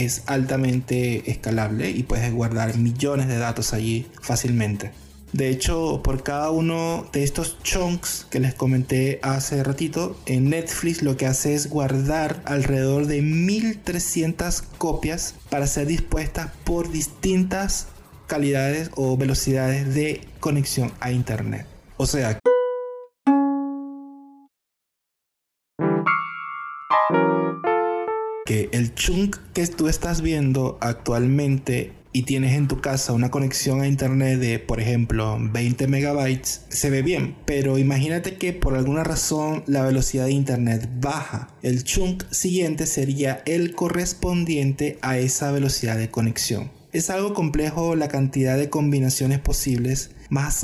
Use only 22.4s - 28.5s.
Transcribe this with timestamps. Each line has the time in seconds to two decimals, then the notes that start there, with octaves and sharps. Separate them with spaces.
22.46 B4
23.27 C#4
25.79 D3 E3 G3
26.06 C#6 D6 E6 F6 C7 C#7
26.90 D#5 G#5 A5 B5 C6 D6
27.10 E3 F#3 C#4 A#4
27.64 F4 A4
28.08 A4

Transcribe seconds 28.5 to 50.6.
que el chunk que tú estás viendo actualmente y tienes en tu casa una conexión a internet de, por ejemplo, 20 megabytes, se ve bien. Pero imagínate que por alguna razón la velocidad de internet baja. El chunk siguiente sería el correspondiente a esa velocidad de conexión. Es algo complejo la cantidad de combinaciones posibles. Más